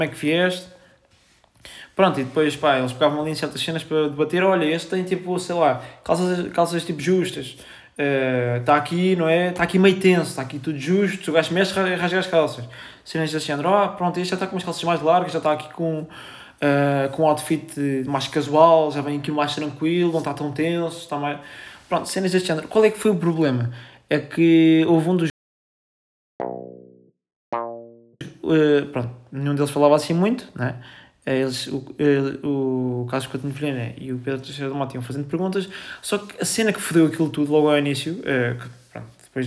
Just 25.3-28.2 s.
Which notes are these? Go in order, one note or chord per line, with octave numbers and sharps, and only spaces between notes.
B1
A#2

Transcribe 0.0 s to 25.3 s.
é que vieste. Pronto, e depois, pá, eles pegavam ali em certas cenas para debater, olha, este tem tipo, sei lá, calças, calças tipo justas, está uh, aqui, não é? Está aqui meio tenso, está aqui tudo justo, o gajo mexe, rasga as calças. Cenas desse género, oh, pronto, este já está com umas calças mais largas, já está aqui com, uh, com um outfit mais casual, já vem aqui mais tranquilo, não está tão tenso, está mais... Pronto, cenas desse género. Qual é que foi o problema? É que houve um dos...